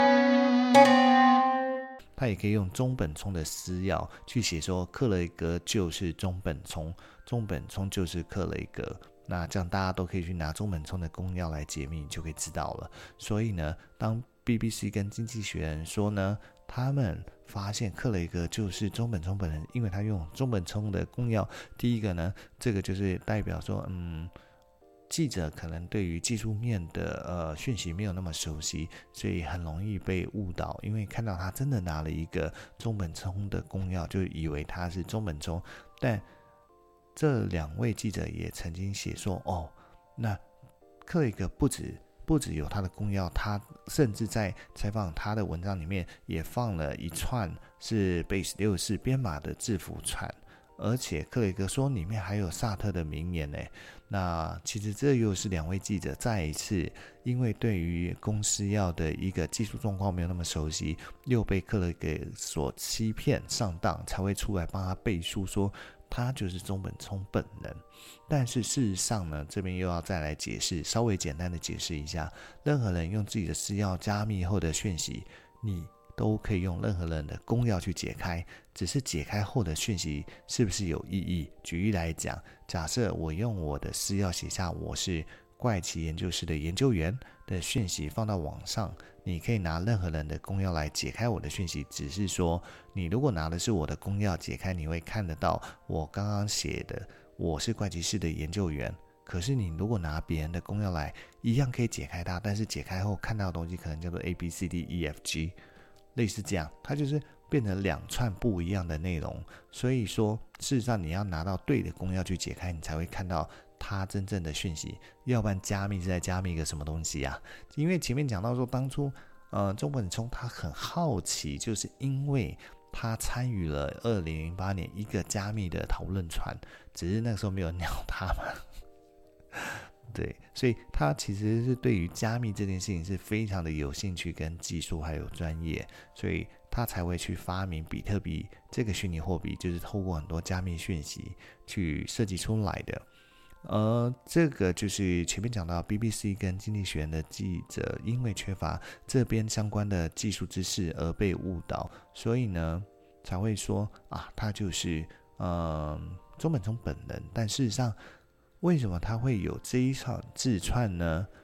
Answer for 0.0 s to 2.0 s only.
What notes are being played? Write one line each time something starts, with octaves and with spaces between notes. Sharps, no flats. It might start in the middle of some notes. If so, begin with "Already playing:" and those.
Already playing: B3 C#4
C#4
C4